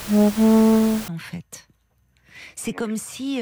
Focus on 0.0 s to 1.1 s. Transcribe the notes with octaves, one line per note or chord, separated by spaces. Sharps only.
G#3
A3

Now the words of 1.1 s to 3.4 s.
en fait. C'est comme si